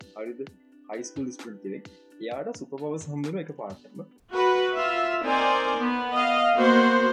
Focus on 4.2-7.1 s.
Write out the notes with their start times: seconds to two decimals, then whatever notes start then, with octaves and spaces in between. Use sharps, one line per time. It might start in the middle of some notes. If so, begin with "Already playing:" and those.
4.33 F#4 B4
4.74 F4 E5
5.24 C4 D#4 A#4 C5 D5 G#5
5.76 B3
6.13 D#5 F5
6.55 A#3 B3 F#4 C5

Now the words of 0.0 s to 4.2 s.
හරිද? හයිස්කල් ස්පට කෙනෙක් යාට සුපපව සම්බන එක පාටම